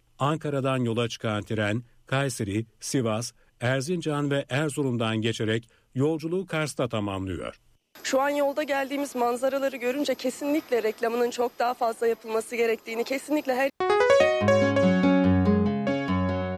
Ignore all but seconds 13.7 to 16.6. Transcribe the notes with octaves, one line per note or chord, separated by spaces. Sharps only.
F#4
G#4
B4
C#5
F#4 D#5
G#2
C#5
C#4
C#5
F#3
C#4
F#2
G#3
C#3
C#4 C#5
F#2
F#3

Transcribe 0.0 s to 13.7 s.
Ankara'dan yola çıkan tren Kayseri, Sivas, Erzincan ve Erzurum'dan geçerek yolculuğu Kars'ta tamamlıyor. Şu an yolda geldiğimiz manzaraları görünce kesinlikle reklamının çok daha fazla yapılması gerektiğini, kesinlikle her